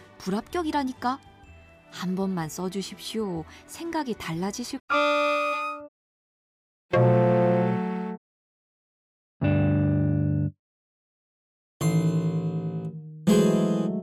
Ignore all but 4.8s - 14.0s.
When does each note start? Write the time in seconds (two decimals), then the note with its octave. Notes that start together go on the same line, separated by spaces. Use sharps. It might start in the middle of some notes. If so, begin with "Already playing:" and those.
4.90 D4 D6 D#6 F6
6.93 B2 F3 F#3 A3
9.41 D2 G2 D4
11.81 A1 D#3 C6
13.27 E3 F#3 G#3 A3 G#4 C5